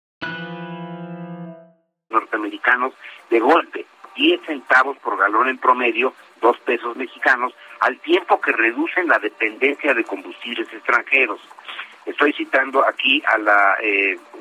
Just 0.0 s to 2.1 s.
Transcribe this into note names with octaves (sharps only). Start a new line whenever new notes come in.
E3 F3 B4 F#6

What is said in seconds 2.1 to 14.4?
norteamericanos de golpe 10 centavos por galón en promedio, 2 pesos mexicanos, al tiempo que reducen la dependencia de combustibles extranjeros. Estoy citando aquí a la eh,